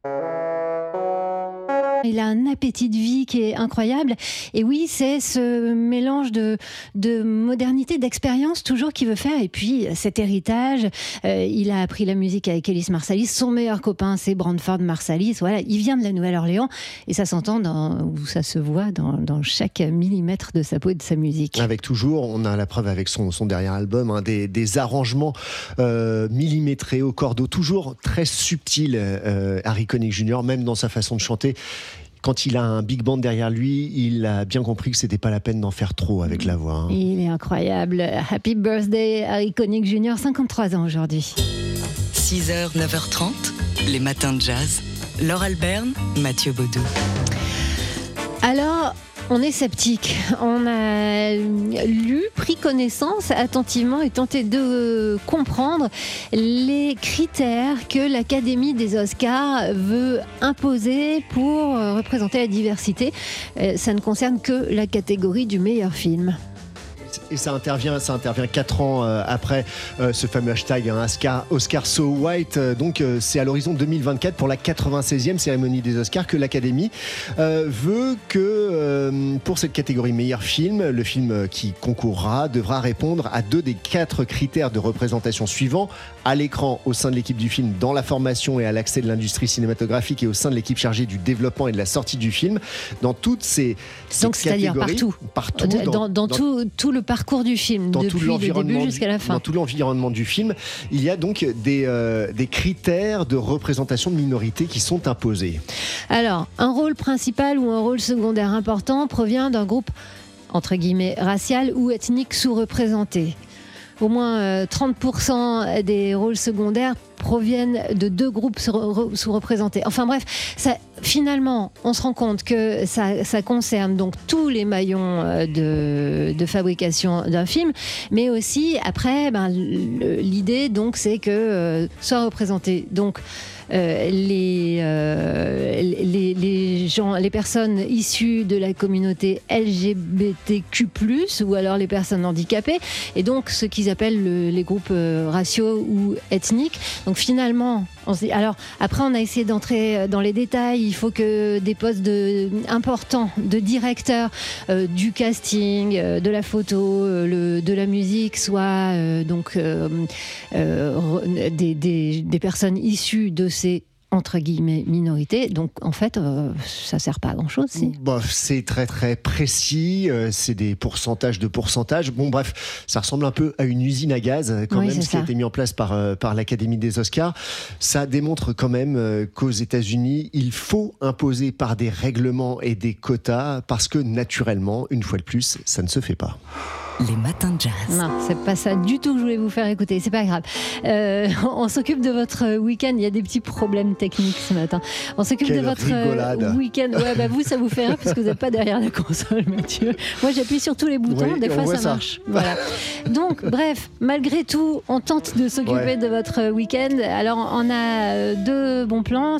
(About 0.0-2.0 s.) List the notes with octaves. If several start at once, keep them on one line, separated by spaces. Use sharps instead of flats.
C#3
E3
F#3
C#4
C#4